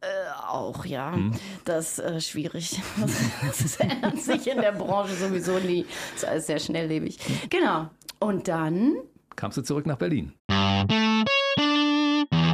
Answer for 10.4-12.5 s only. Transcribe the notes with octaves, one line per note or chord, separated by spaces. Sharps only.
G2
A3
C#5
D4
E2